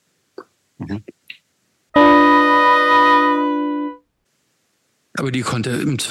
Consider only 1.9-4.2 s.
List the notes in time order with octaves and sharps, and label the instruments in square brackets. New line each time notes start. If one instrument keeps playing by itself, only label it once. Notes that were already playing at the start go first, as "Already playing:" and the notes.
[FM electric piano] D4 F4 [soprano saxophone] B4 [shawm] D#5 [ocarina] B5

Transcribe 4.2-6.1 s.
Aber die konnte,